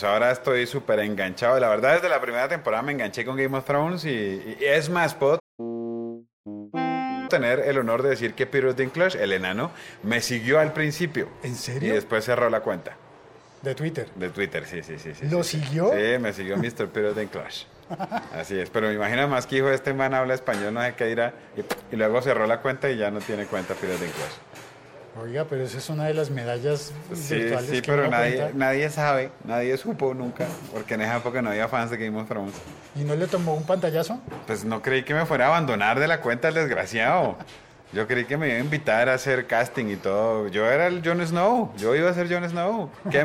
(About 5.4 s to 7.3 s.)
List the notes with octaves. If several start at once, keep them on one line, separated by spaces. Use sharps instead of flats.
A#2
G#2
E3 C4
C#2